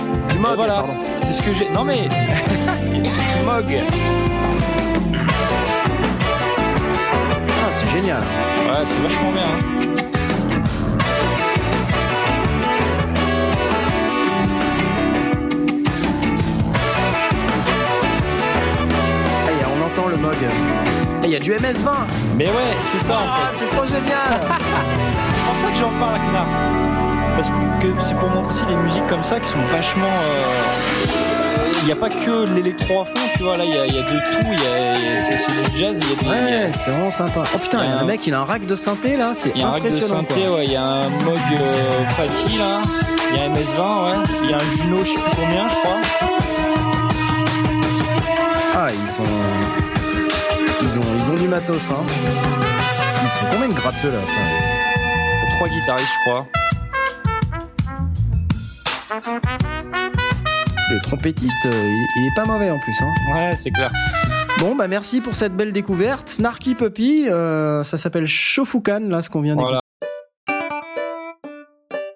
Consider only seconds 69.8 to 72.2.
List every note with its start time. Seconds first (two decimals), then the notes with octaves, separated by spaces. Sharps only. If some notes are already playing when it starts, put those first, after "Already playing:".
70.02 B4 D5
70.48 D4 G4
70.60 E4
70.70 D4
70.82 E4
70.96 B4 D5
71.44 D4
71.91 G4 D5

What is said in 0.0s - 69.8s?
Du Moog, voilà, pardon. c'est ce que j'ai. Non mais. Mog. Ah, c'est génial. Ouais, c'est vachement bien. hein. Il y a du MS-20. Mais ouais, c'est ça en fait. Ah, c'est trop génial. C'est pour ça que j'en parle à Knarf. Parce que c'est pour montrer aussi des musiques comme ça qui sont vachement. euh, Il n'y a pas que l'électro à fond, tu vois. Là, il y a, il y a de tout. Il y a, c'est, du jazz, il y a de. Ouais, c'est vraiment sympa. Oh putain, y a a le un- mec, il a un rack de synthé là, c'est Il y a un rack de impressionnant. synthé, ouais. Il y a un Moog euh, Fatih là. Il y a un MS20, ouais. Il y a un Juno, je sais plus combien, je crois. Ah, ils sont. Ils ont, ils ont du matos, hein. Ils sont combien de gratteux là Trois guitaristes, je crois. Le trompettiste, euh, il, il est pas mauvais en plus, hein. Ouais, c'est clair. Bon, bah merci pour cette belle découverte. Snarky Puppy, euh, ça s'appelle Shofukan, là, ce qu'on vient Voilà.